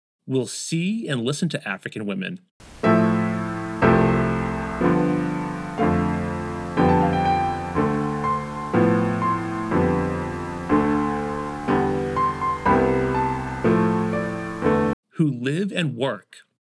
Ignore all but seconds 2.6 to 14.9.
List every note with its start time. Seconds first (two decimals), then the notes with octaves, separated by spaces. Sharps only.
2.83 A2 F3 A3 E5
3.82 C2 C3 F3 A3 E5
4.81 G2 D3 F3 B3
5.78 F2 D3 A3 F5
6.77 F2 D3 G3 B3 G5
6.89 A5
7.01 F5
7.13 G5
7.25 G5
7.75 D2 D3 A3
8.24 C6
8.73 A2 F3 B3
9.22 C6
9.71 F2 D3 G3 B3
10.69 D2 D3 A3
11.68 E2 D3 G3 B3
12.16 C6
12.41 C6
12.66 C2 C3 G3 B3 B5
13.14 A5
13.64 A2 F3 A3
14.13 D5
14.62 E2 D3 A3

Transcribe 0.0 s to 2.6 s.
we'll see and listen to African women